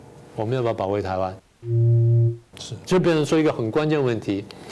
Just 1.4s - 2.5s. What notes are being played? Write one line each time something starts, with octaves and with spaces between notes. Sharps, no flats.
A#2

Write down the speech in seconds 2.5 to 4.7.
是，就变成说一个很关键问题。